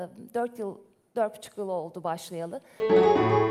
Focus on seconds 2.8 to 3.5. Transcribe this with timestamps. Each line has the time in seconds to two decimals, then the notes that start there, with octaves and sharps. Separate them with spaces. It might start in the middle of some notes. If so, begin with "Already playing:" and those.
Already playing: A3
2.89 F#3 A4
2.96 F#4
3.03 G#4
3.15 A2 F#4
3.30 G#4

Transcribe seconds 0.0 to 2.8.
4 e, yıl 4,5 yıl oldu başlayalı.